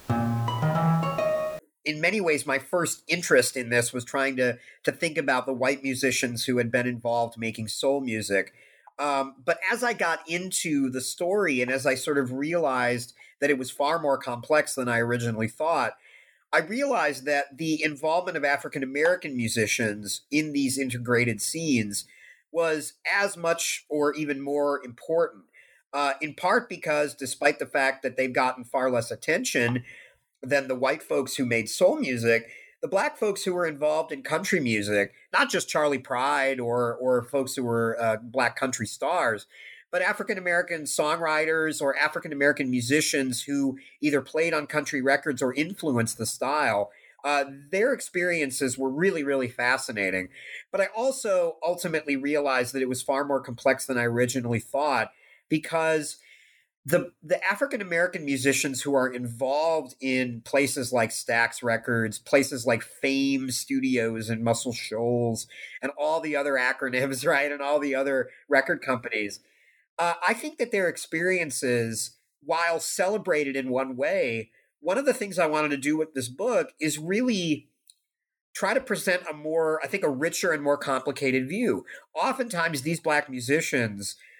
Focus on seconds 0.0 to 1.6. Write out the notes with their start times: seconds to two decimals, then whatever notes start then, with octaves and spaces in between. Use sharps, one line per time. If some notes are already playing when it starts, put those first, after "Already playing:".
0.10 A#2
0.48 B5
0.62 D#3
0.75 E3
1.03 C#5
1.18 D#5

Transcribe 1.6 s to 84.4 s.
in many ways, my first interest in this was trying to to think about the white musicians who had been involved making soul music. Um, but as I got into the story and as I sort of realized that it was far more complex than I originally thought, I realized that the involvement of African American musicians in these integrated scenes was as much or even more important. Uh, in part because, despite the fact that they've gotten far less attention than the white folks who made soul music, the black folks who were involved in country music, not just Charley Pride or or folks who were uh, black country stars, but African American songwriters or African American musicians who either played on country records or influenced the style. Uh, their experiences were really, really fascinating. But I also ultimately realized that it was far more complex than I originally thought because the the African American musicians who are involved in places like Stax Records, places like Fame Studios and Muscle Shoals, and all the other acronyms, right, and all the other record companies, uh, I think that their experiences, while celebrated in one way, one of the things I wanted to do with this book is really try to present a more, I think, a richer and more complicated view. Oftentimes, these black musicians